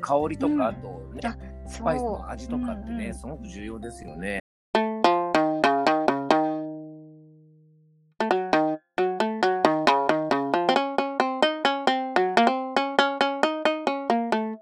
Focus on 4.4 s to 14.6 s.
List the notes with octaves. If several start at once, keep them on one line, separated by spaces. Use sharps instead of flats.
A3
F3
D#3
C#3
D#3
C#3
D#3
A3
F#3
D#3
F#3
A3
F#3
D#3
C#3
D#3
C#3
F3
C4
C#4
C#4
C4
D#4
C#4
C4
F#3
A#3
C4
C#4
C#4
C#4
D#4
D#4
C#4
A#3
A3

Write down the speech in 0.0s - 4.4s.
香りとかあとね、スパイスの味とかってね、すごく重要ですよね。